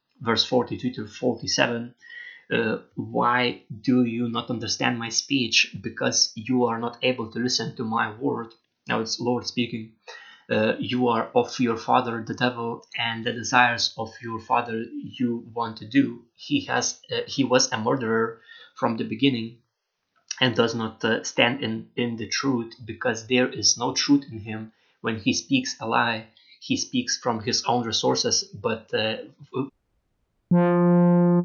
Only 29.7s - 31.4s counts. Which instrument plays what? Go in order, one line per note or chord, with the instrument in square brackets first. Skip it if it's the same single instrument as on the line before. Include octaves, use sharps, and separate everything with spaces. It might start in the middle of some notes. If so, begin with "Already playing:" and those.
[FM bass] F3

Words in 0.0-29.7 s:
verse 42 to 47. Uh, why do you not understand my speech? Because you are not able to listen to my word. Now it's Lord speaking. Uh, you are of your father the devil and the desires of your father you want to do he has uh, he was a murderer from the beginning and does not uh, stand in, in the truth because there is no truth in him. When he speaks a lie, he speaks from his own resources, but uh,